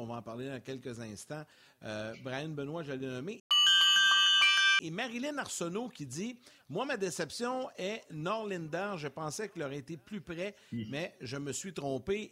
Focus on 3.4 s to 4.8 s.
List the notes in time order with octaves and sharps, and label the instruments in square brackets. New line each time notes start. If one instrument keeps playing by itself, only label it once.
[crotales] D6 F#7
G6 G7
D6 F#7
G6
D6
G6
D6 D7
G6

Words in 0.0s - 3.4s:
On va en parler dans quelques instants. Euh, Brian Benoît, je l'ai nommé.